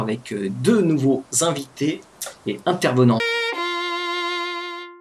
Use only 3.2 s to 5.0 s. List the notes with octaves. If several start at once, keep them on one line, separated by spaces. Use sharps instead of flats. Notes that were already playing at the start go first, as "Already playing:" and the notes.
Already playing: A#4
F4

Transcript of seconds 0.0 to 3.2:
avec euh, deux nouveaux invités et intervenants